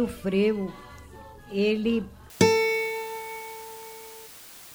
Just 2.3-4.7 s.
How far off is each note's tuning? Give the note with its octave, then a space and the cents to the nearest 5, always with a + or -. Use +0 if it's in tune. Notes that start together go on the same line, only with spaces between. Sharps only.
A4 +25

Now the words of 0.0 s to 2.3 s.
o frevo ele